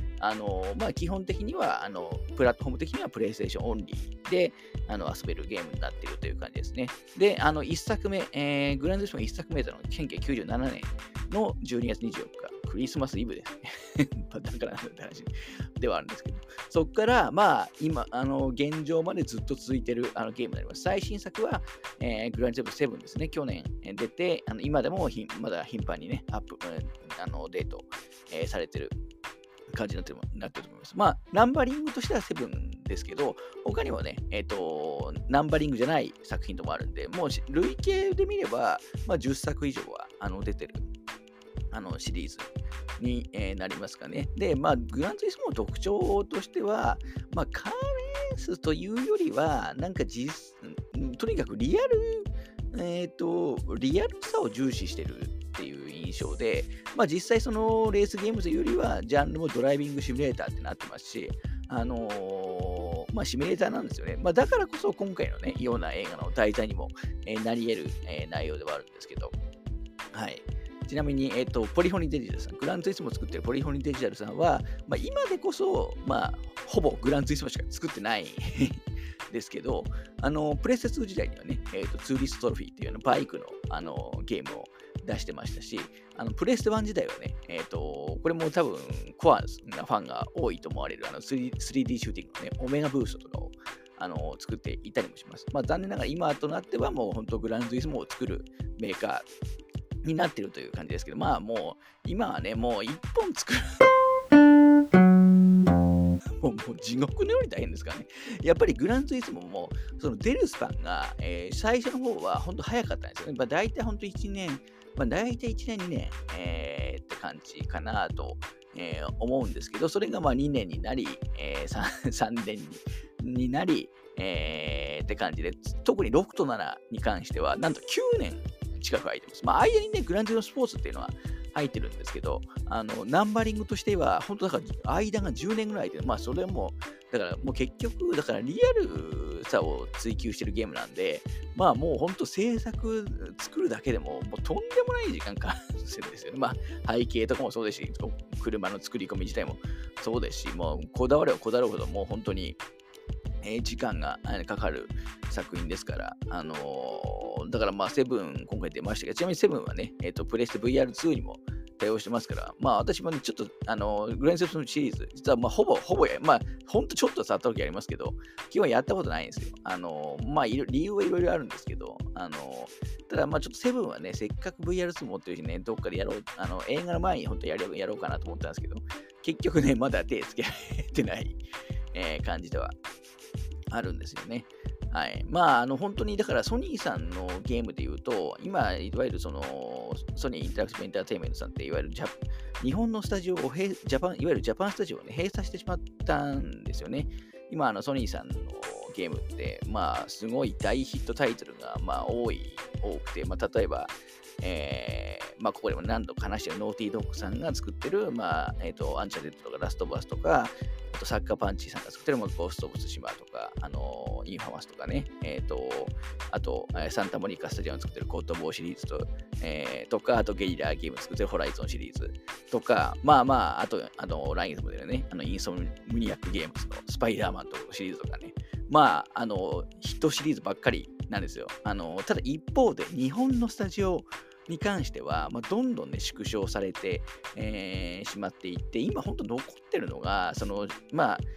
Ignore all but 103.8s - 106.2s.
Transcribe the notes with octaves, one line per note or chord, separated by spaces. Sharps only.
C5
D4
F#3
F2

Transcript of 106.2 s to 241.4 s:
もうもう地獄のように大変ですからね。やっぱりグランツイスモも、その出るスパンが、えー、最初の方は本当早かったんですよね。まあ、大体本当1年、まあ、大体1年、2年、えー、って感じかなと、えー、思うんですけど、それがまあ2年になり、えー、3, 3 年に になり、えー、って感じで、特に6と7に関しては、なんと9年 近く空いてます。まあ、間にね、グランツイのスポーツっていうのは、入ってるんですけど、あの、ナンバリングとしては、本当だから間が10年ぐらいで、まあそれも、だからもう結局、だからリアルさを追求してるゲームなんで、まあもう本当制作作るだけでも、もうとんでもない時間かかるんですよね。まあ背景とかもそうですし、車の作り込み自体もそうですし、もうこだわればこだわるほど、もう本当にえ時間がかかる作品ですから、あのー、だからまあ、セブン、今回出ましたけど、ちなみにセブンはね、えっ、ー、と、プレステ VR2 にも 対応してますから、まあ私もね、ちょっと、あの、グレンセプトのシリーズ、実はまあほぼ、ほぼや、まあほんとちょっと触った時ありますけど、基本やったことないんですよ。あの、まあ理由はいろいろあるんですけど、あの、ただまあちょっとセブンはね、せっかく VR2 持ってるしね、どっかでやろう、あの、映画の前に本当ややろうかなと思ったんですけど、結局ね、まだ手つけられてない、えー、感じではあるんですよね。はい。まあ、あの、本当に、だからソニーさんのゲームで言うと、今、いわゆるその、ソニーインタラクティブエンターテインメントさんって、いわゆるジャ日本のスタジオをジャパン、いわゆるジャパンスタジオを、ね、閉鎖してしまったんですよね。今、あの、ソニーさんのゲームって、まあ、すごい大ヒットタイトルが、まあ、多い、多くて、まあ、例えば、えー、まあ、ここでも何度か話してるノーティードッグさんが作ってる、まあ、えっ、ー、と、アンチャーテッドとかラストオブアスとか、あとサッカーパンチさんが作ってるゴースト・オブ・ツシマーとか、あのインファマスとかね、えっ、ー、と、あと、サンタモニカスタジアム作ってるコットボーシリーズと、えー、とか、あとゲリラーゲーム作ってるホライゾンシリーズとか、まあまあ、あと、あの、来月も出るね、あの、インソムニアックゲームズのスパイダーマンとかシリーズとかね、まあ、あの、ヒットシリーズばっかりなんですよ。あの、ただ一方で、日本のスタジオ、に関しては、まあ、どんどんね、縮小されて、えー、しまっていって、今本当残ってるのが、その、まあ、